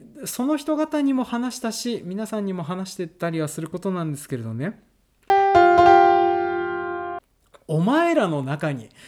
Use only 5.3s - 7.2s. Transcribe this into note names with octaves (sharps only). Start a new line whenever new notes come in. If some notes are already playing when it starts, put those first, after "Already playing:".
Already playing: G4
F4
F4
G4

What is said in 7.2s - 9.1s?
お前らの中に